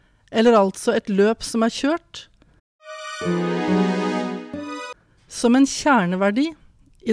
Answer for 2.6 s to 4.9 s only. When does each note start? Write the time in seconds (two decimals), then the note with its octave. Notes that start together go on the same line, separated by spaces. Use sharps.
2.79 D#5 D6 F#6
3.21 F3 B3 D#4 G#4 A4
3.67 F#3 G3
4.53 D4 B4 D#6